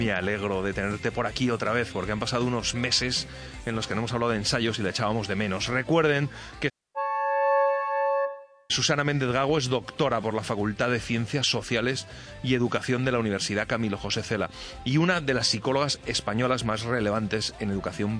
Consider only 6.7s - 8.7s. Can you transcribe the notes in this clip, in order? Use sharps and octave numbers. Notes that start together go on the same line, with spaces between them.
C#5 A5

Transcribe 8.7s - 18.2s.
Susana Méndez Gago es doctora por la Facultad de Ciencias Sociales y Educación de la Universidad Camilo José Cela y una de las psicólogas españolas más relevantes en educación